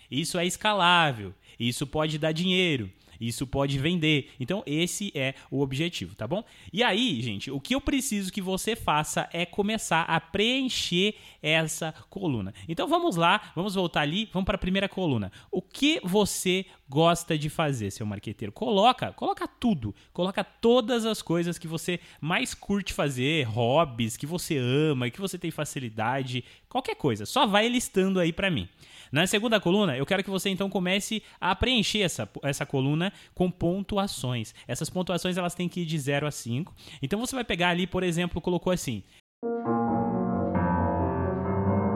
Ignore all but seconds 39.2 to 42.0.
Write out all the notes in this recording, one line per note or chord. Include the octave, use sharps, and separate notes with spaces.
A#3
A#2
B1
F#3
F#1
F2
F#1
C3
F#3
G2
G#1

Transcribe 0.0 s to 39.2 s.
isso é escalável, isso pode dar dinheiro, isso pode vender. Então, esse é o objetivo, tá bom? E aí, gente, o que eu preciso que você faça é começar a preencher essa coluna. Então, vamos lá, vamos voltar ali, vamos para a primeira coluna. O que você gosta de fazer, seu marqueteiro? Coloca, coloca tudo. Coloca todas as coisas que você mais curte fazer, hobbies que você ama, que você tem facilidade, qualquer coisa. Só vai listando aí para mim. Na segunda coluna, eu quero que você então comece a preencher essa, essa coluna com pontuações. Essas pontuações elas têm que ir de 0 a 5. Então você vai pegar ali, por exemplo, colocou assim: